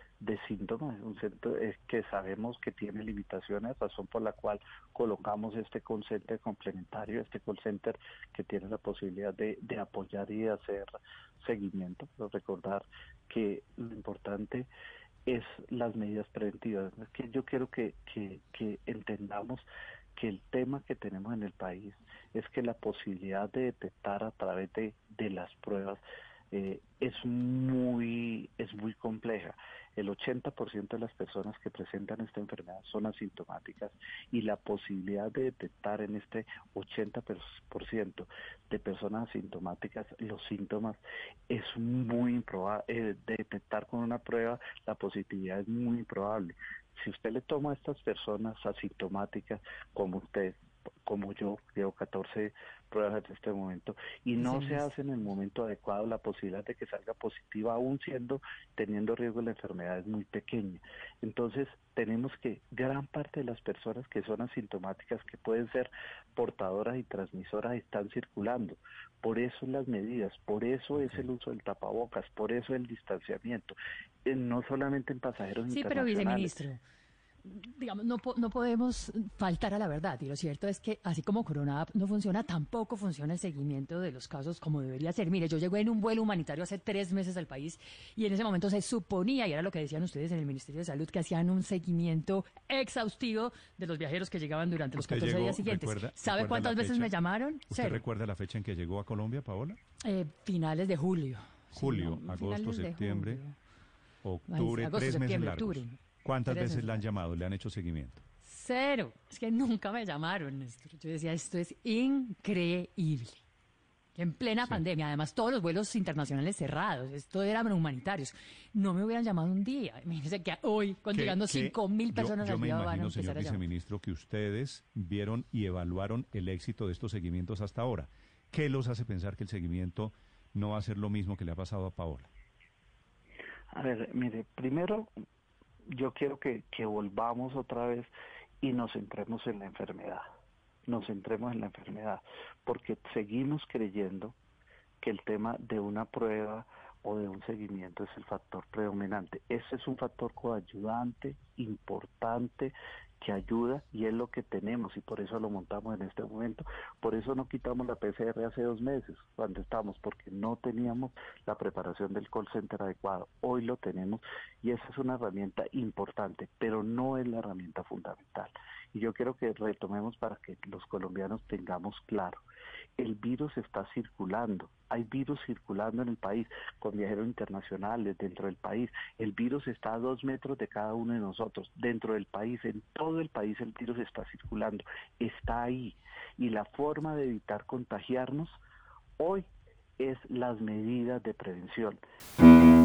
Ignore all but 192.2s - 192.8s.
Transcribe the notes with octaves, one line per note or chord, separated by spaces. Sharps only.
E2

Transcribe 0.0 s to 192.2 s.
de síntomas, es un centro es que sabemos que tiene limitaciones, razón por la cual colocamos este call center complementario, este call center que tiene la posibilidad de, de apoyar y de hacer seguimiento, pero recordar que lo importante es las medidas preventivas. Es que yo quiero que, que, que entendamos que el tema que tenemos en el país es que la posibilidad de detectar a través de, de las pruebas eh, es muy es muy compleja. El 80% de las personas que presentan esta enfermedad son asintomáticas y la posibilidad de detectar en este 80% de personas asintomáticas los síntomas es muy improbable. de detectar con una prueba la positividad es muy improbable. Si usted le toma a estas personas asintomáticas como usted, como yo, llevo 14 pruebas en este momento, y no Sí, se hace en el momento adecuado, la posibilidad de que salga positiva, aún siendo, teniendo riesgo de la enfermedad, es muy pequeña. Entonces, tenemos que gran parte de las personas que son asintomáticas, que pueden ser portadoras y transmisoras, están circulando. Por eso las medidas, por eso es el uso del tapabocas, por eso el distanciamiento, no solamente en pasajeros Sí, pero internacionales. viceministro, digamos, no, no podemos faltar a la verdad. Y lo cierto es que, así como Corona App no funciona, tampoco funciona el seguimiento de los casos como debería ser. Mire, yo llegué en un vuelo humanitario hace tres meses al país y en ese momento se suponía, y era lo que decían ustedes en el Ministerio de Salud, que hacían un seguimiento exhaustivo de los viajeros que llegaban durante los ¿Usted 14 llegó- días siguientes. recuerda- ¿Sabe recuerda cuántas veces me llamaron? ¿Usted Cero. recuerda la fecha en que llegó a Colombia, Paola? Eh, finales de julio. Sí, Julio, no, agosto, septiembre. julio. Octubre, agosto, tres meses septiembre, largos. octubre. ¿Cuántas veces meses le han llamado, le han hecho seguimiento? Cero. Es que nunca me llamaron, Néstor. Yo decía, esto es increíble. En plena pandemia, además todos los vuelos internacionales cerrados, esto eran humanitarios. No me hubieran llamado un día. Imagínense que hoy, ¿Qué- llegando qué- cinco mil yo- personas yo, al me día, van a imagino, empezar señor a viceministro, que ustedes vieron y evaluaron el éxito de estos seguimientos hasta ahora. ¿Qué los hace pensar que el seguimiento no va a ser lo mismo que le ha pasado a Paola? A ver, mire, primero yo quiero que, volvamos otra vez y nos centremos en la enfermedad. Nos centremos en la enfermedad, porque seguimos creyendo que el tema de una prueba o de un seguimiento es el factor predominante. Ese es un factor coayudante, importante, que ayuda y es lo que tenemos y por eso lo montamos en este momento. Por eso no quitamos la PCR hace dos meses, cuando estamos, porque no teníamos la preparación del call center adecuado. Hoy lo tenemos y esa es una herramienta importante, pero no es la herramienta fundamental. Y yo quiero que retomemos para que los colombianos tengamos claro. El virus está circulando, hay virus circulando en el país, con viajeros internacionales dentro del país. El virus está a dos metros de cada uno de nosotros, dentro del país, en todo el país el virus está circulando, está ahí. Y la forma de evitar contagiarnos hoy es las medidas de prevención.